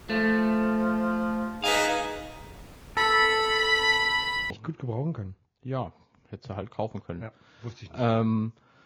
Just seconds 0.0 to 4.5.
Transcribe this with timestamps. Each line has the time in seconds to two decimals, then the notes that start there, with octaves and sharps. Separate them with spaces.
0.10 F3 A3
1.64 D#4 G#4 B4 D#5 F5
2.97 A4 B5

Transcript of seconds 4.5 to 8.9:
ich gut gebrauchen können. Ja, hätte halt kaufen können. Ja, wusste ich nicht. Ähm,